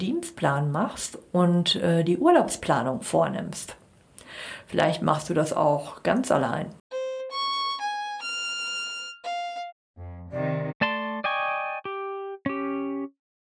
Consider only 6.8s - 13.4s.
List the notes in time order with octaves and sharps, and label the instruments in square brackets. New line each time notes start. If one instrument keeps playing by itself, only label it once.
[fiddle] C5
C#6
G#5
F6
F5
[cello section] F2
[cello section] C3 D#3 [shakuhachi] D5
[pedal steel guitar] A3 D5 A5 C6
D5 D#5 G5 G#5 C#6
G4
C#4 G4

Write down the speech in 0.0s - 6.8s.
Dienstplan machst und äh, die Urlaubsplanung vornimmst. Vielleicht machst du das auch ganz allein.